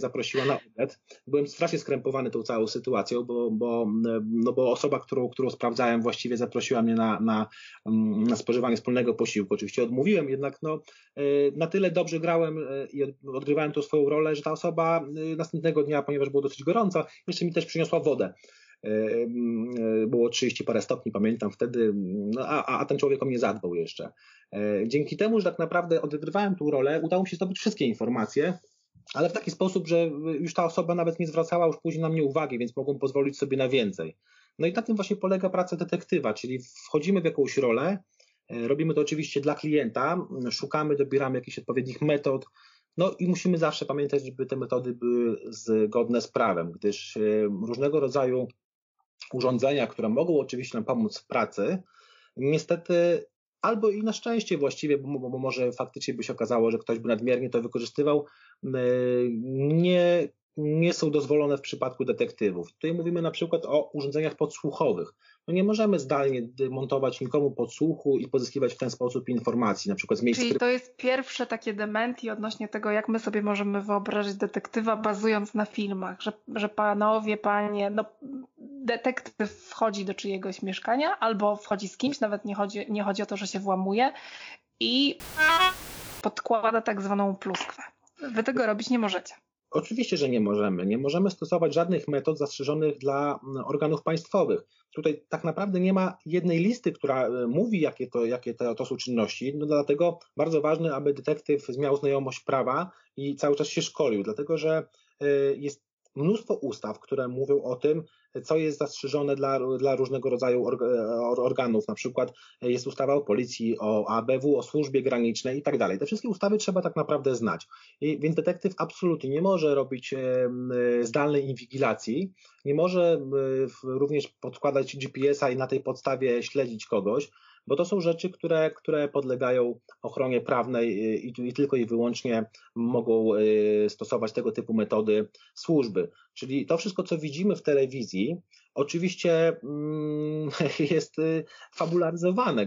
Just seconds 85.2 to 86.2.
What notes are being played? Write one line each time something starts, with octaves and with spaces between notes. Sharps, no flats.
D#4
E4
F#4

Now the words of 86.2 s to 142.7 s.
podkłada tak zwaną pluskwę. Wy tego robić nie możecie. Oczywiście, że nie możemy. Nie możemy stosować żadnych metod zastrzeżonych dla mm, organów państwowych. Tutaj tak naprawdę nie ma jednej listy, która e, mówi, jakie to, jakie to, są czynności. No dlatego bardzo ważne, aby detektyw miał znajomość prawa i cały czas się szkolił, dlatego że e, jest mnóstwo ustaw, które mówią o tym, co jest zastrzeżone dla, dla różnego rodzaju organów. Na przykład jest ustawa o policji, o ABW, o służbie granicznej i tak dalej. Te wszystkie ustawy trzeba tak naprawdę znać. I, więc detektyw absolutnie nie może robić e, zdalnej inwigilacji, nie może e, również podkładać GPS-a i na tej podstawie śledzić kogoś, bo to są rzeczy, które, które podlegają ochronie prawnej i, i tylko i wyłącznie mogą y, stosować tego typu metody służby. Czyli to wszystko, co widzimy w telewizji, oczywiście mm, jest y, fabularyzowane,